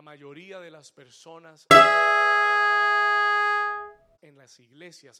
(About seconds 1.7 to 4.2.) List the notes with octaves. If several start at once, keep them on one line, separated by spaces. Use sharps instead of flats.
G#4 E5